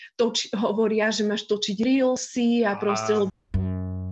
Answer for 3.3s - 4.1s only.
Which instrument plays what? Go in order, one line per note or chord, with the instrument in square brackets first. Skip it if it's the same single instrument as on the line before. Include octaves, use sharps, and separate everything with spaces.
[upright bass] F#2